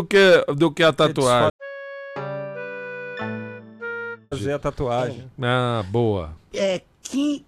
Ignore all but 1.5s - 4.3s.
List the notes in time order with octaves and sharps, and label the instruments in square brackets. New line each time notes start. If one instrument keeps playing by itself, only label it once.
[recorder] C#5
[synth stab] C#3 [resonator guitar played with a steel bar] G3
[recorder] B4
[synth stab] A2 A3 A6
[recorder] A#4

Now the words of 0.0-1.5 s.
que, do que a tatuagem.